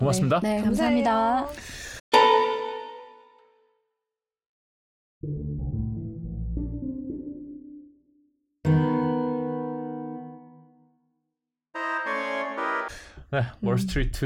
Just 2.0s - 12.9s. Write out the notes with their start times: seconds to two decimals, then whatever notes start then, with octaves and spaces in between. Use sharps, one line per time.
2.13 A4 B4 A#5
5.23 D3
5.36 D2
5.58 C2
5.73 A2
5.96 E3
6.24 A#1
6.57 D4
6.82 C4
7.10 D4
8.65 D#3 B3
11.75 E4 C5 D#5 A#5
12.06 A3 C#4 C#5 D5 G#5 C6
12.57 E4 G4 A#4 B4 D#5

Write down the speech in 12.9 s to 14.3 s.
네, 월스트리트